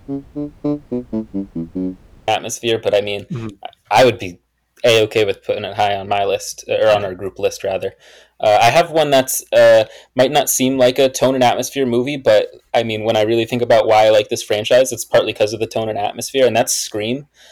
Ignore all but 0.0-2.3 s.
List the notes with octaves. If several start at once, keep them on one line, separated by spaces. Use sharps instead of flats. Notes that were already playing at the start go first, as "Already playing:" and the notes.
C#3
D3
D3
B2
A2
G2
E2
F#2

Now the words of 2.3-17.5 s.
atmosphere. But I mean, mm-hmm. I would be a okay with putting it high on my list or on our group list rather. Uh, I have one that's uh, might not seem like a tone and atmosphere movie, but I mean, when I really think about why I like this franchise, it's partly because of the tone and atmosphere, and that's Scream.